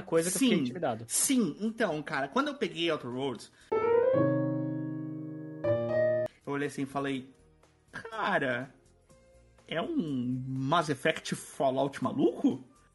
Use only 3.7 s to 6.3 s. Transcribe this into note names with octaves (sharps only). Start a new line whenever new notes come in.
A4
A#4
B4
C5
C3 D#3 C#5
A#2 D5
D#5